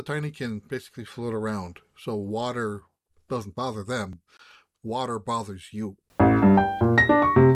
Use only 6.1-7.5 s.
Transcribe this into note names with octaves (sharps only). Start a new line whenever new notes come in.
A1
G2
G5
A#2
A#6
D4
C#6
C3